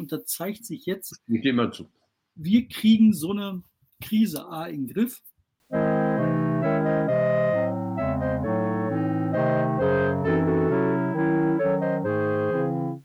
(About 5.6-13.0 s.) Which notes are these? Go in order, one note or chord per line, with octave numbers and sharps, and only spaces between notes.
D#3 G#3 C4 E4 C5 D#5
C3 E3 A3 D#4
D#3 G#3 C#4 E4 C#5 E5
C5 D#5
C3 E3 G#3 C5 D#5
A2 F#3 C4
E2 C#3 G#3 C4 C#5 E5
C5 D#5
A2 F#3 A3 D#4 A4 C#5
A2 E3 C4 D#4
C3 D#3 A3 D#4 C5 D#5
F#2 C#3 F#3 G#4 C5
F#2 E3 C4 D#4 F#4 A4
F#4 A4
C3 F#3 C#4 E4
D#3 F#3 C#4 E4
D#3 F#3 C#4 A4 C#5
C5 D#5
G#2 D#3 A3 G#4 C5
C#3 E3 C4 E4